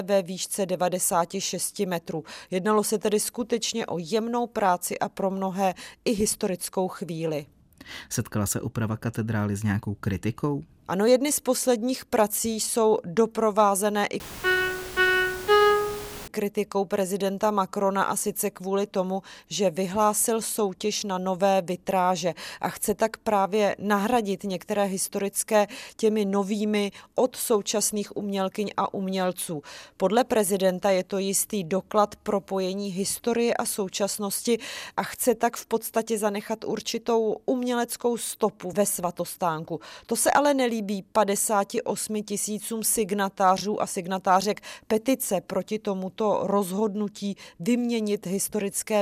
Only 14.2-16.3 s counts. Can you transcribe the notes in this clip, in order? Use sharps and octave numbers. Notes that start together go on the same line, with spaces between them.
F#4
F#4
G#4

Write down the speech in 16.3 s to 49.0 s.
kritikou prezidenta Macrona a sice kvůli tomu, že vyhlásil soutěž na nové vitráže a chce tak právě nahradit některé historické těmi novými od současných umělkyň a umělců. Podle prezidenta je to jistý doklad propojení historie a současnosti a chce tak v podstatě zanechat určitou uměleckou stopu ve svatostánku. To se ale nelíbí 58 tisícům signatářů a signatářek petice proti tomuto rozhodnutí vyměnit historické